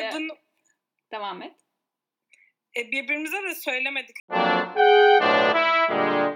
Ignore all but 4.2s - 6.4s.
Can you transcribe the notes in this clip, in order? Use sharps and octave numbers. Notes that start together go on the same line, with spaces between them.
F2 F3 F#3 A#3 C4 D4
G#4 F#5 G5
B1 A2 F3 D4
E4
A#2 D3 G3 G#3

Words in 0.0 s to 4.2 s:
Ve bunu Devam et. e, birbirimize de söylemedik.